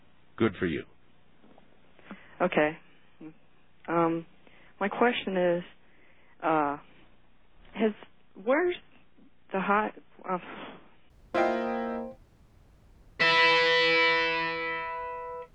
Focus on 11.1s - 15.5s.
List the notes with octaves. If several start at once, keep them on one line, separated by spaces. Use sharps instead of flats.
A#3 E4 F4 C5 D#5 F5 G5
B4 E5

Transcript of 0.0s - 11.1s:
Good for you. Okay. Um, my question is, uh, has where's the high? Uh,